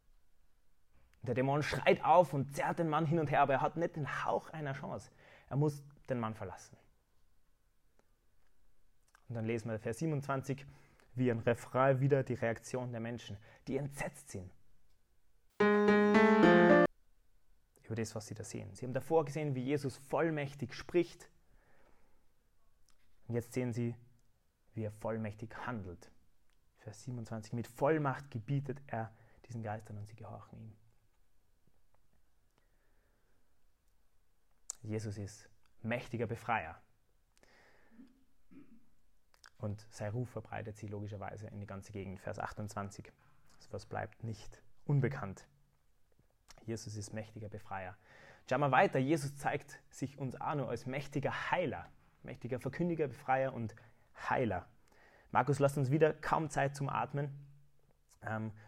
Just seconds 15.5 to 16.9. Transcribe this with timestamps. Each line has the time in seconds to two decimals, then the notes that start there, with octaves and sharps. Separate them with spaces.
15.60 G#3
15.88 G#3
16.14 A3
16.43 F3
16.70 D4